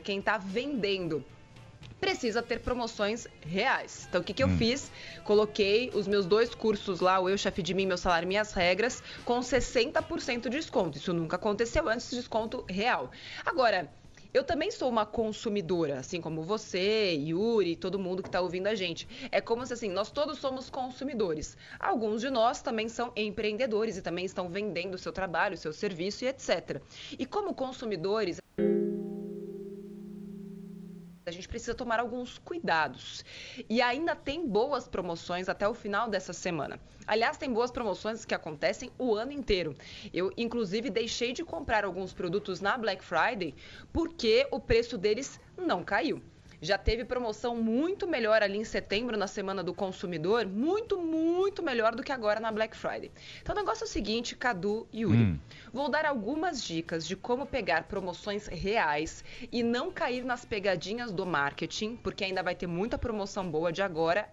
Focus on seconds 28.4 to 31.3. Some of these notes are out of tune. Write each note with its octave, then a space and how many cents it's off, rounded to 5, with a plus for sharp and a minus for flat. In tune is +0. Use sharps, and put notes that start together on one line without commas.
F3 +0 G#3 -25 G4 +5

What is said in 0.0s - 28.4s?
quem tá vendendo precisa ter promoções reais. Então, o que, que eu fiz? Coloquei os meus dois cursos lá, o Eu Chefe de Mim, Meu Salário e Minhas Regras, com 60% de desconto. Isso nunca aconteceu antes, desconto real. Agora, eu também sou uma consumidora, assim como você, Yuri, todo mundo que está ouvindo a gente. É como se assim, nós todos somos consumidores. Alguns de nós também são empreendedores e também estão vendendo o seu trabalho, o seu serviço e etc. E como consumidores,